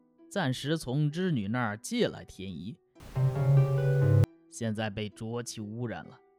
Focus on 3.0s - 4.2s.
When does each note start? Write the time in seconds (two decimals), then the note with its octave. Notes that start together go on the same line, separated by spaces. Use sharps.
3.15 C3
3.35 C#3
3.57 G4
3.78 B4
4.01 G#2